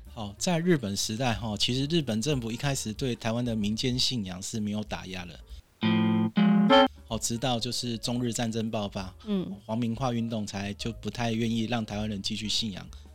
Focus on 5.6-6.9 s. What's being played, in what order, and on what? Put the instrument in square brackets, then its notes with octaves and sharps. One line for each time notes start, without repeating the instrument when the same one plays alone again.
[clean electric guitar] A2 F3
F3 F#3 G#3
[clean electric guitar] C4 G5 [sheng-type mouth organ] C#4 A4